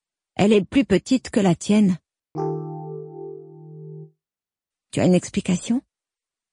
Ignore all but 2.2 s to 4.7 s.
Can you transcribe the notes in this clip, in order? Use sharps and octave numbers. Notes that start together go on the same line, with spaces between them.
D#3 F4 G4 A4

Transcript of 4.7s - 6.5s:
Tu as une explication?